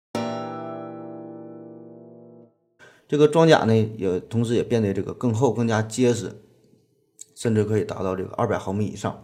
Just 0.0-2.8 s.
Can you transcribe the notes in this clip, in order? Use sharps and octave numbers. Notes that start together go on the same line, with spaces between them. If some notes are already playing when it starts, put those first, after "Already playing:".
A#2 E3 D4 G4 E5 A#5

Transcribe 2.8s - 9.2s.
这个装甲呢，也同时也变得这个更厚、更加结实，甚至可以达到这个二百毫米以上。